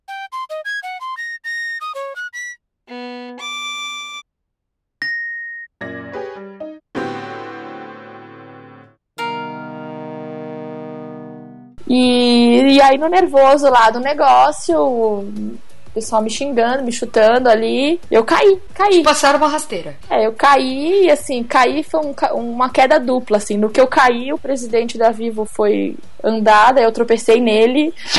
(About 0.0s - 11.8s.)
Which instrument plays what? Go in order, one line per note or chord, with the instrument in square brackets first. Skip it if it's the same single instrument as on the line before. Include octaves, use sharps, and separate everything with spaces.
[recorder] G5
C6
D#5
G#6
F#5
C6
A#6
A#6
D#6
C#5
F#6
B6
[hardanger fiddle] B3
D6
[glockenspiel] A#6
[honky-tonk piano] F#2 A#2 D5 G#6 A#6
G4 G#4 B4 C#5
G3
D#4
A2 D3 B3 C4 F#4 G4
[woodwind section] C3 G3 B3 [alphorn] D#3 [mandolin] A#4 F5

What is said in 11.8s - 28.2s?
E, e aí no nervoso lá do negócio, pessoal me xingando, me chutando ali. Eu caí, caí. Passaram uma rasteira. É, eu caí e assim, caí foi um, uma queda dupla, assim. No que eu caí, o presidente da Vivo foi andar, daí eu tropecei nele,